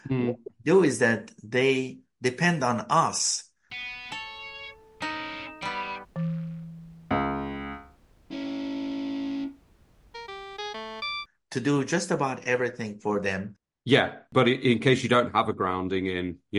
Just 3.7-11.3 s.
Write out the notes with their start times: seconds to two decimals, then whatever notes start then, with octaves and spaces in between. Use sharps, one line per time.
3.72 B3
4.12 A4 C#5
5.02 C#4 D#4 E4
5.62 G3 B3 G5 B5
6.16 E3
7.11 C#2
8.31 C#4 E4
10.14 A#4
10.28 G4
10.58 G#4
10.74 A3
11.02 D6